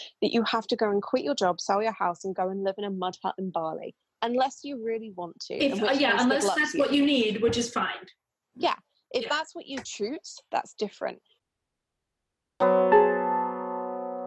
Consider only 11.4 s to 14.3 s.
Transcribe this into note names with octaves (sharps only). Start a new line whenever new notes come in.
F#3 B3 C5
G#4 A5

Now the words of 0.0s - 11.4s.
that you have to go and quit your job, sell your house, and go and live in a mud hut in Bali unless you really want to. If, uh, yeah, unless that's you. what you need, which is fine. Yeah, if yeah. that's what you choose, that's different.